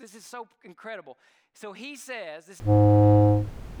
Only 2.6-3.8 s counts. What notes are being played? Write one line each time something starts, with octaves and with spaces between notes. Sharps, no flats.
G#2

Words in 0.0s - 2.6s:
this is so incredible. So he says, This